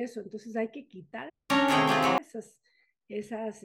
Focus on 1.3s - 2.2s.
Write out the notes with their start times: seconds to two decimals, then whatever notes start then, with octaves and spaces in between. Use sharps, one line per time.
1.50 C#4 D4 A#4
1.68 C3 D#3 A3 G#4 F5 G5
1.87 C4 F4 G4 G#4
2.02 E3 F#3 G#3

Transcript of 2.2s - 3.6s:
esas, esas